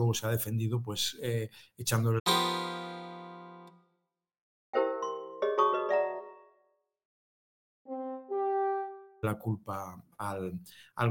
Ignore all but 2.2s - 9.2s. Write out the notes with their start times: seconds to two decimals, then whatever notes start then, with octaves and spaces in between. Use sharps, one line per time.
2.26 F3 B3 D#4 F4 G4 A#4
4.73 E4 G4 A#4 C5 E5 G5
5.02 C6
5.42 G4 G#4 C#5 D#5
5.58 F#4 G#4 C#5 A5 C#6 D#6
5.72 F#4 B4 D#5
5.89 D5 E5 F#5 A#5
7.87 C4
8.31 G4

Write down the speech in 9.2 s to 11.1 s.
la culpa al, al